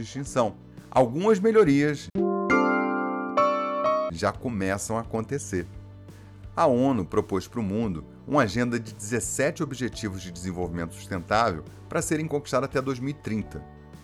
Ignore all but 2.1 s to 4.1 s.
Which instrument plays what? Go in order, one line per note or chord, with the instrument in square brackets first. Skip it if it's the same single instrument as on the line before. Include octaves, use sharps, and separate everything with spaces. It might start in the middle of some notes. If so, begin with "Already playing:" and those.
[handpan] G3 F4
[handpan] C4 D4 A4 [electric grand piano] D6 F6 C7
[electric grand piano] D5 C#6 E6
D#5 C#6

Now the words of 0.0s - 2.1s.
extinção. Algumas melhorias